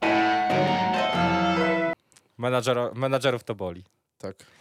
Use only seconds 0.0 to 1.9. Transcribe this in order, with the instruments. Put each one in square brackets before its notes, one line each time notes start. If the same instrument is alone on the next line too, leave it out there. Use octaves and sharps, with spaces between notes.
[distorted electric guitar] A2 [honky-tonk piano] E4 [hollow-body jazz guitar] D#5 G#5 A5 [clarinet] F#5
[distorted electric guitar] G#2 A#4 [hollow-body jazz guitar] D3 G3 D#4 [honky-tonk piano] F#3
[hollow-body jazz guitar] A#3 [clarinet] F#5
[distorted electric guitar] A4 [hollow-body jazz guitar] C5 D#5 E5
[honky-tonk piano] F2 F5 [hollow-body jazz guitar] C3 E3 [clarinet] F#3
[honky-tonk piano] B4 E5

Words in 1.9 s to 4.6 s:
Menadżero, menadżerów to boli. tak.